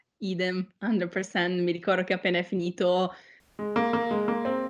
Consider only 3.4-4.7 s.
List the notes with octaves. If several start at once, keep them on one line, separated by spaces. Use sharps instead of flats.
G#3
A#3
A#3
G#3
A#3
C4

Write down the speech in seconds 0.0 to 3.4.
Idem, 100%, mi ricordo che appena è finito